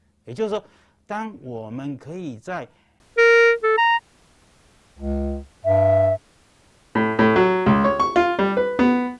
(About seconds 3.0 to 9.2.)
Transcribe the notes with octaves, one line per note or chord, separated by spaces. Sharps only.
A#4
A4
A#5
C#2
G2 E5
A2
A2
F#3
C#2
C#5
C#6
F4
G3
B4
B3